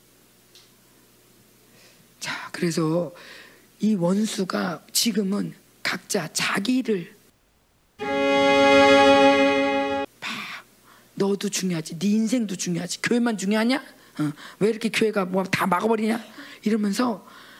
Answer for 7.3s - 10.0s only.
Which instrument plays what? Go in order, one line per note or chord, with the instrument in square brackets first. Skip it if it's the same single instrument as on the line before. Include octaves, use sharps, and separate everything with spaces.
[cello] C#4 G#4